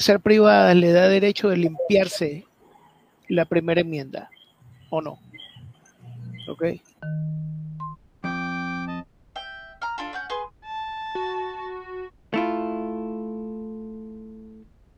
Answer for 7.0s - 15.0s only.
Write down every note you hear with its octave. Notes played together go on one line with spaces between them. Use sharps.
D#3
C6
F2 G5 D6
D#5 A5
E5 G5
A#5 F6
D4 F4 A4
C#4 F#5 G6
G#4 B4 C6
A5
F#4
A3 E4 F4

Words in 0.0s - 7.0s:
ser privadas le da derecho de limpiarse la primera enmienda o no. ¿Ok?